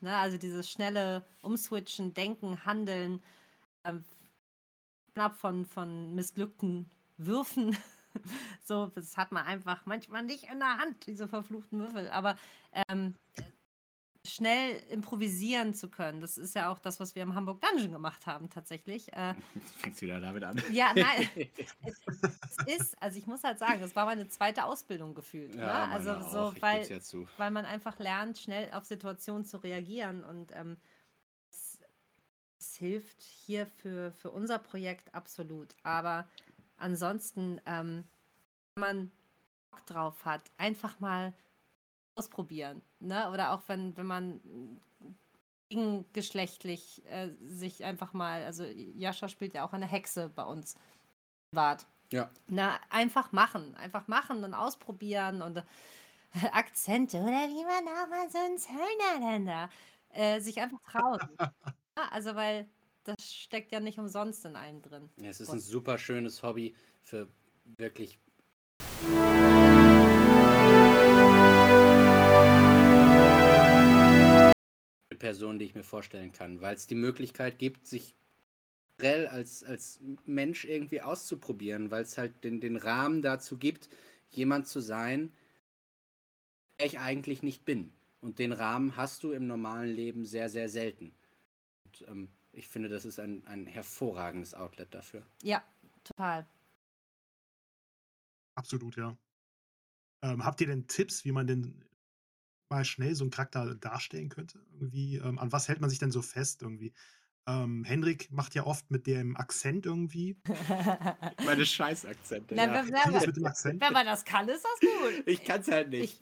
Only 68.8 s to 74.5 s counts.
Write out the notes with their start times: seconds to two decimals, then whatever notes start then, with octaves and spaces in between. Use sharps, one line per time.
68.98 E2 D3 A3 E4
69.90 B2 G3 B3 A4
70.36 B4
70.81 G2 G3 B3 B4
71.72 G2 D3 G3 B3 D5
72.63 E2 D3 B3 E5
73.09 G5
73.54 G2 E3 B3 E5
74.00 E5